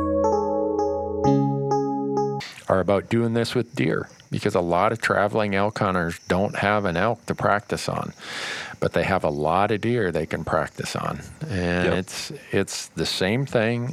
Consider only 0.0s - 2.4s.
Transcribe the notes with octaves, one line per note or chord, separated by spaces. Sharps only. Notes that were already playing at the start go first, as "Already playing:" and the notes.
Already playing: E2 G#3 D#4 B4 C#5
A4
G#4
G#4
C#3 G#3 C#4 G#4
G#4
G#4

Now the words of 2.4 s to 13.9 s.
are about doing this with deer because a lot of traveling elk hunters don't have an elk to practice on, but they have a lot of deer they can practice on. And yep. it's it's the same thing.